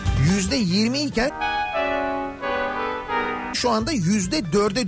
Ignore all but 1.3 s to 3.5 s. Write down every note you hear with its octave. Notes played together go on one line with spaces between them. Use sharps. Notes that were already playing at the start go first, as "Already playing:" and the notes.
Already playing: A#3 D#4 G4
F#5 G#5
G#3 C#4 F#4 D5 E5
G#3 B3 D4 G4 B4 C#5
A4 B4
G3 B3 D#4 G#4 A#4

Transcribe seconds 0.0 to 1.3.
%20 iken